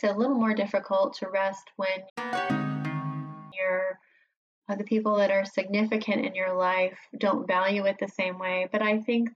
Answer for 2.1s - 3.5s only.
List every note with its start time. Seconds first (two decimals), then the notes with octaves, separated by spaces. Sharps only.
2.17 A#3 B3
2.33 G4 C#5 F#5
2.50 D3 G#3 C4 D#4
2.85 D#3